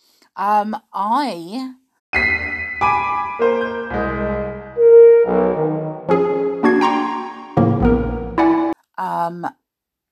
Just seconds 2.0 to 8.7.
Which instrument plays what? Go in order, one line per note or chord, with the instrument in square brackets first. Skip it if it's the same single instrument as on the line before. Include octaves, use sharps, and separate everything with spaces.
[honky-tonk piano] B6 C7 D#7
[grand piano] G#5 B5 D#7 [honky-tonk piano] D6
[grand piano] A#3 A#4 C5
G6
C2 G#3
[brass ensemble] A#4
B1
D#3
[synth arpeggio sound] F3 C#4 G#4
A#3 D4 F#4 G#6 C7
G5 A#5 C6 C#6
A2 C#3 E3 F3 A#3
A#1 B3 A#4
E4 D5 F#5 G#5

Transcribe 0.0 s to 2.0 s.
um I